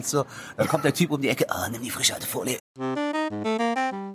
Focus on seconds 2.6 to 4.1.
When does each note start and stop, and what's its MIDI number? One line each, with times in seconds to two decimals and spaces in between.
2.79 2.95 48
2.96 3.10 62
3.13 3.27 63
3.30 3.42 44
3.44 3.57 57
3.59 3.72 58
3.76 3.91 60
3.92 4.11 55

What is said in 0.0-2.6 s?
so. Dann kommt der Typ um die Ecke, ah, nimm die Frischhaltefolie.